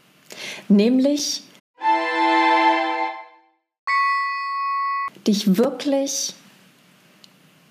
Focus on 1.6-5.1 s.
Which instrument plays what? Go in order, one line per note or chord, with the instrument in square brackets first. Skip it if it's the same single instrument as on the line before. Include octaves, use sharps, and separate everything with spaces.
[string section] E4 B4 G5 A5 C6
[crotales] C#6 B6 C#7